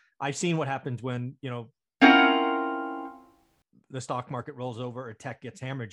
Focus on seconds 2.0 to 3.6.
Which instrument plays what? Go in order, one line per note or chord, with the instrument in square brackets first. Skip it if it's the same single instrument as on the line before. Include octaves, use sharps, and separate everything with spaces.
[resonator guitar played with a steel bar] C4 C#4 E4 F4 A#4 F#5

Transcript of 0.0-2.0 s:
I've seen what happens when you know